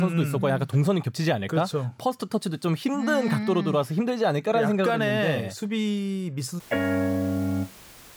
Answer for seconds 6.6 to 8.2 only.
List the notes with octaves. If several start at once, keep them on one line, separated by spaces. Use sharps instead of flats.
G2 C#4 A#4 C#5 E5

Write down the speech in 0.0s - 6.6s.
음. 선수도 있었고 약간 동선이 겹치지 않을까? 그렇죠. first touch도 좀 힘든 음. 각도로 들어와서 힘들지 않을까라는 생각을 약간의 했는데 수비 미스도